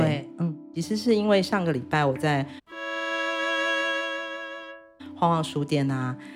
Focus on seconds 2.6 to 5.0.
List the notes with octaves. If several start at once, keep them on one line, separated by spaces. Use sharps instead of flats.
E4 C#5